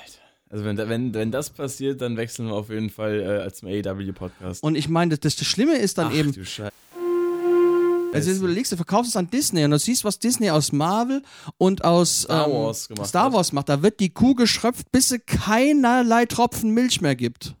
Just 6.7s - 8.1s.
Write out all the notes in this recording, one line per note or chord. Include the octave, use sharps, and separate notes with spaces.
F4
F4